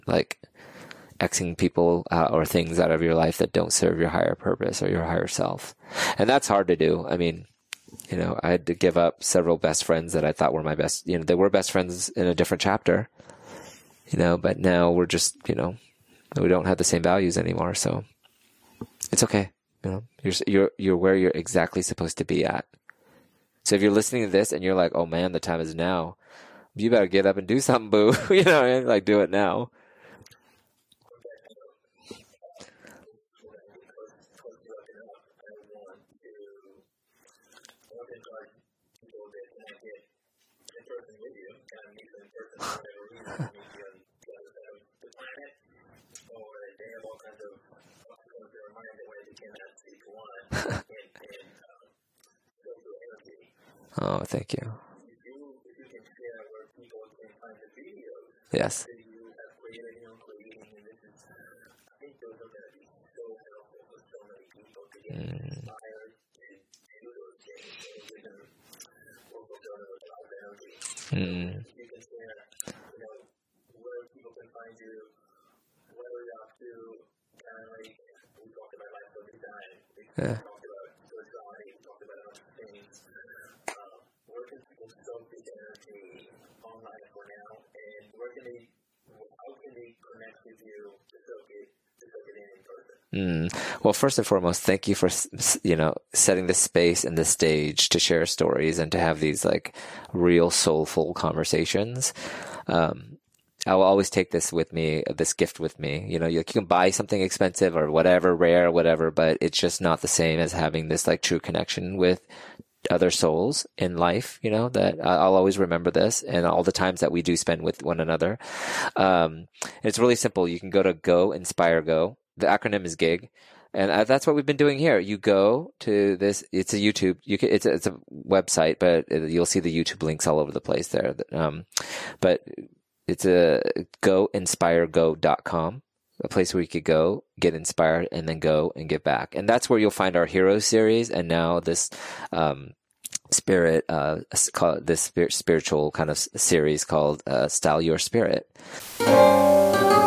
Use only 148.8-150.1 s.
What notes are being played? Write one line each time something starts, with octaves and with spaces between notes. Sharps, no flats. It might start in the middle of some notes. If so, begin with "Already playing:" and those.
A#4
G2 G3 C#4 F4 C5
G4
G#4